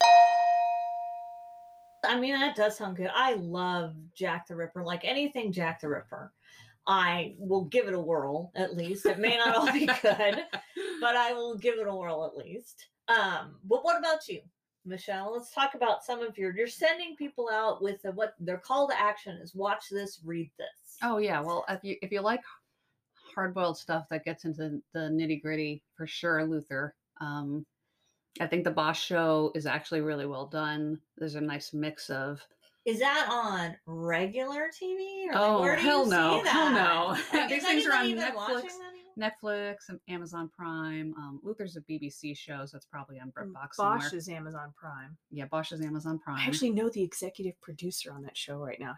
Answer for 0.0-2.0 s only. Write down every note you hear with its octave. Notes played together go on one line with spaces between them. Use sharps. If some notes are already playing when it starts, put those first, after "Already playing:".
F5 A#5